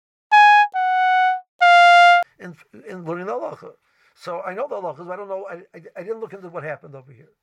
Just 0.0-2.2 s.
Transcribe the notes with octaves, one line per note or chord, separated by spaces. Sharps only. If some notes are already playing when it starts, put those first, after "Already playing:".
G#5
F#5
F5